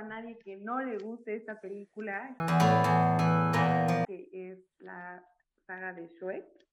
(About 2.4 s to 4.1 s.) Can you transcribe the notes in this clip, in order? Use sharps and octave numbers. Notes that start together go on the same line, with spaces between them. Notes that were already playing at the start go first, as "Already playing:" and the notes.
Already playing: E3
E2
A2 A3
E2
E3
E2 A#2 A#3
F3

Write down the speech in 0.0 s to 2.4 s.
a nadie que no le guste esta película,